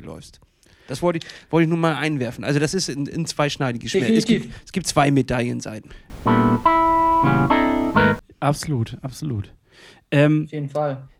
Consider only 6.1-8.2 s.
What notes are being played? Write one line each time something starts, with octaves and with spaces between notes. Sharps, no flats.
A#2 G3 B3 D4 E4 A4
E4
A#2 C#3 E3 G3 B3 C#4
C4 D4 E4 A4 D#5 A#5
D#2 G#2 A3 D#4 A#4 B4